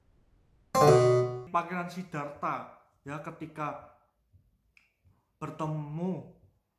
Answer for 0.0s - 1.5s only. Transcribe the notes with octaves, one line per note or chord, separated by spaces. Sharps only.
C4
D3
B2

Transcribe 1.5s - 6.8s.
Pangeran Siddhartha ya ketika bertemu